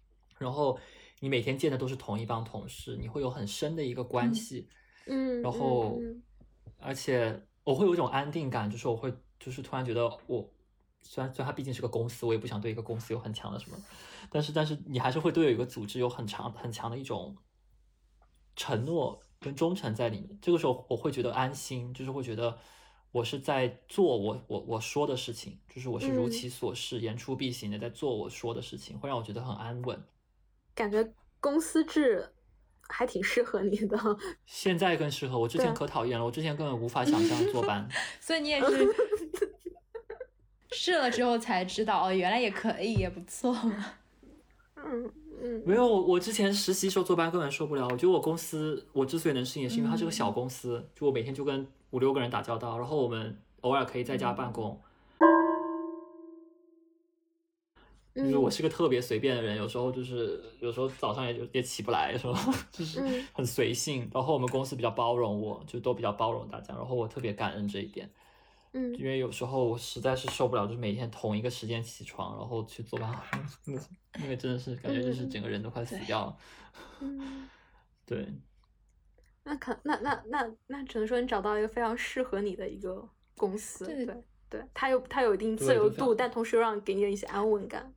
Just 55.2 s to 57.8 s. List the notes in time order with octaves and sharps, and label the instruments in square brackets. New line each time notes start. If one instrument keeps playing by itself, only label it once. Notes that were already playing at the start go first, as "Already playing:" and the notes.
[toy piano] E4 F4 D5 D#5 C6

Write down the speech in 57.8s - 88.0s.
就是我是个特别随便的人，有时候就是有时候早上也就也起不来，是吧？就是嗯很随性。然后我们公司比较包容我，就都比较包容大家，然后我特别感恩这一点。嗯因为有时候我实在是受不了，就是每天同一个时间起床，然后去做班，那个那个真的是感觉就是整个人都快死掉了。嗯，对，那可那那那那只能说你找到一个非常适合你的一个公司，对对对，它有它有一定自由度，但同时又让给你一些安稳感。